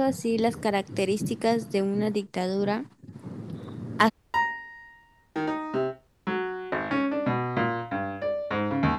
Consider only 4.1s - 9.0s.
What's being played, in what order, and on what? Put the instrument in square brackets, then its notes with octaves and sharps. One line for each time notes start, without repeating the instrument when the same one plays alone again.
[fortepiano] A#5
D#3
D#4
C3
F#3
G#1
C#4
D4
B2
A#2
G2
D5
G#2
C#3
D#2